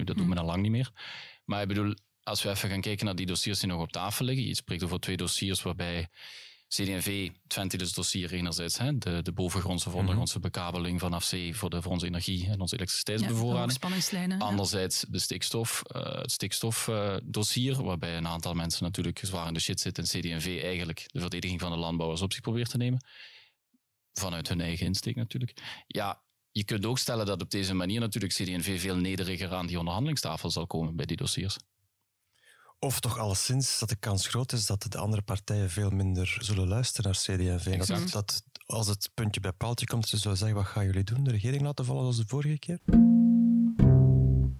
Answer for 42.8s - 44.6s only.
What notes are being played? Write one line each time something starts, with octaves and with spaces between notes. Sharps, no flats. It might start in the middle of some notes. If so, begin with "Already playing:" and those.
F3 A#3
C2 F#2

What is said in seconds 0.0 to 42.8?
Nu, dat doen we al lang niet meer. Maar ik bedoel, als we even gaan kijken naar die dossiers die nog op tafel liggen. Je spreekt over twee dossiers waarbij CD&V, Twente dus dossier enerzijds, hè, de, de bovengrondse of mhm. ondergrondse bekabeling vanaf zee voor, de, voor onze energie en onze elektriciteitsbevoorrading. Ja, Anderzijds de stikstof, uh, het stikstofdossier, uh, waarbij een aantal mensen natuurlijk zwaar in de shit zitten en CD&V eigenlijk de verdediging van de landbouwers op zich probeert te nemen. Vanuit hun eigen insteek natuurlijk. Ja, je kunt ook stellen dat op deze manier natuurlijk CD&V veel nederiger aan die onderhandelingstafel zal komen bij die dossiers. Of toch alleszins dat de kans groot is dat de andere partijen veel minder zullen luisteren naar CD&V. Dat, dat, als het puntje bij paaltje komt, ze zullen zeggen, wat gaan jullie doen? De regering laten vallen als de vorige keer?